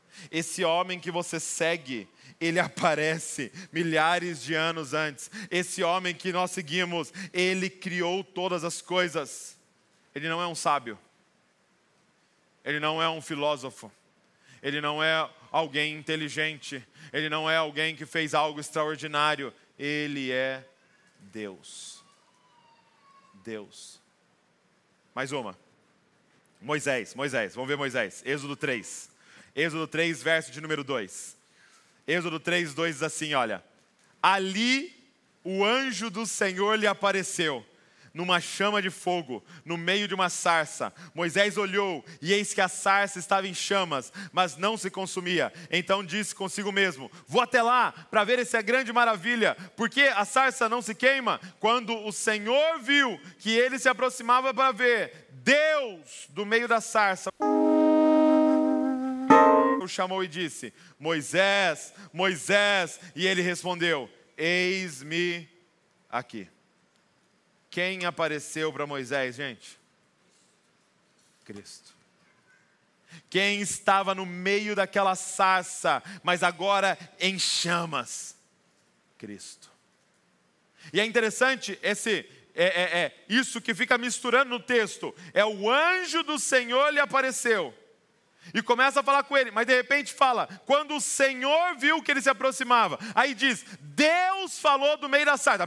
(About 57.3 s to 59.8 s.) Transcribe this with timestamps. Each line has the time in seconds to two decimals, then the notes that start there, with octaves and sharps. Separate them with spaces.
57.42 C4 D#4 G#4
59.30 C#4 A4 A#4 C5 D#5